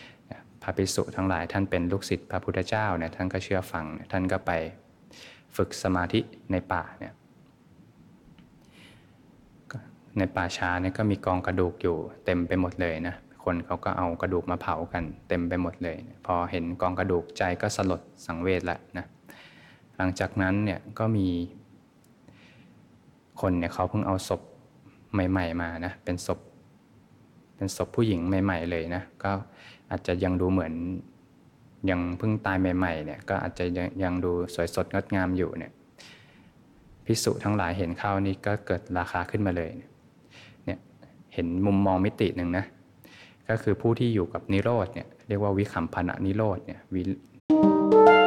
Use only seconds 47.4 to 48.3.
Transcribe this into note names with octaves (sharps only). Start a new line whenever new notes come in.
D#4
G3
A4
F5